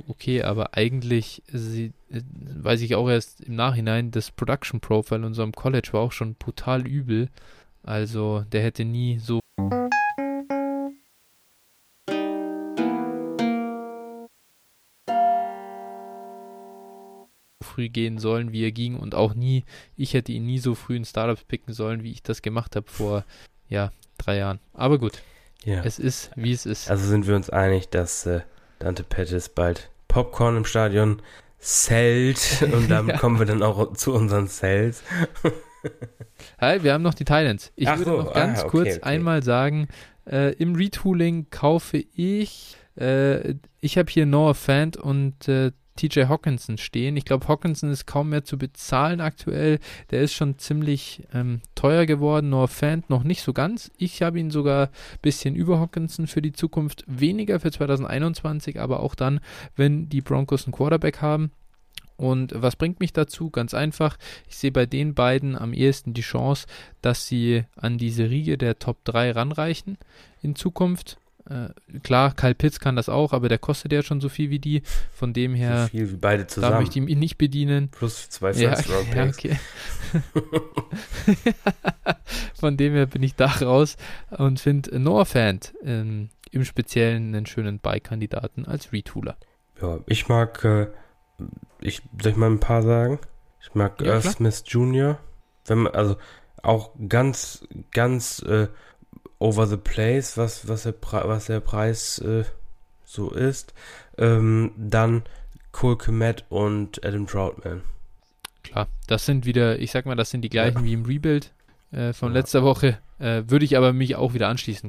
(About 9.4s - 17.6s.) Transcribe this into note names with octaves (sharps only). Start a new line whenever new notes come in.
G2
B3
G#5
C#4
C#4
G3 D#4
E3 A#3 B3
A#3
G3 A#3 F5